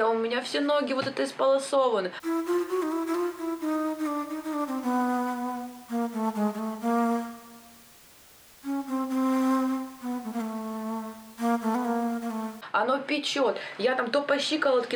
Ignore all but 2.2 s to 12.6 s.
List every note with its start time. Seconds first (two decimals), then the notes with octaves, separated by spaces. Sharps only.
2.24 E4
2.46 F4
2.69 F#4
2.82 D#4
2.92 E4
3.07 E4
3.15 F4
3.38 E4
3.61 D#4
3.99 D#4
4.06 D4
4.30 D#4
4.44 D#4
4.53 D4
4.68 C4
4.83 B3
5.89 A#3
6.13 A3
6.35 G#3
6.54 G#3
6.58 A3
6.81 A#3
8.64 C#4
8.88 C4
9.10 C4
10.02 B3
10.24 A3
10.33 A#3
10.40 A3
11.39 A#3
11.62 A3
11.75 B3
11.85 A#3
12.21 A#3
12.30 A3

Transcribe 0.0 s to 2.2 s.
у меня все ноги вот это исполосованы,